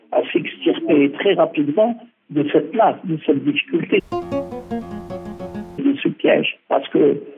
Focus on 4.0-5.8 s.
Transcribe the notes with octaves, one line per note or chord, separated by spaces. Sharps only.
F4
F2
C#4
F2 B3
A#3
F2
G#3
F2 F#3
G#3
F2 F#3
G#3